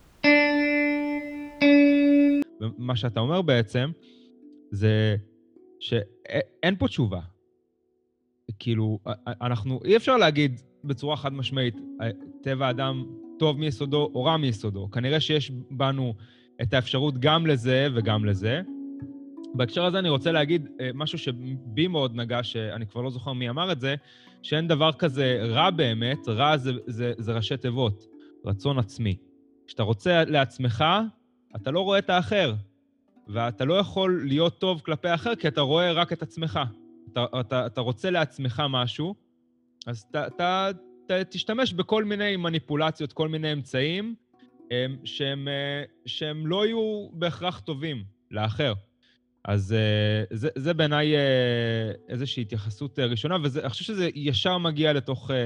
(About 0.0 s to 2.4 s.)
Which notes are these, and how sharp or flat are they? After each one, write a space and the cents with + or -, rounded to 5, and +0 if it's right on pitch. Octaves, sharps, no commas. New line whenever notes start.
D4 -10
D4 -45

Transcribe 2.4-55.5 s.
ומה שאתה אומר בעצם, זה שאין פה תשובה. כאילו, אנחנו, אי אפשר להגיד בצורה חד משמעית, טבע האדם טוב מיסודו או רע מיסודו. כנראה שיש בנו את האפשרות גם לזה וגם לזה. בהקשר הזה אני רוצה להגיד אה, משהו שבי מאוד נגע, שאני כבר לא זוכר מי אמר את זה, שאין דבר כזה רע באמת, רע זה, זה, זה ראשי תיבות, רצון עצמי. כשאתה רוצה לעצמך, אתה לא רואה את האחר, ואתה לא יכול להיות טוב כלפי האחר כי אתה רואה רק את עצמך. אתה, אתה, אתה רוצה לעצמך משהו, אז אתה, תשתמש בכל מיני מניפולציות, כל מיני אמצעים, הם, שהם, אה, שהם לא יהיו בהכרח טובים לאחר. אז uh, זה, זה בעיניי uh, איזושהי התייחסות ראשונה, ואני חושב שזה ישר מגיע לתוך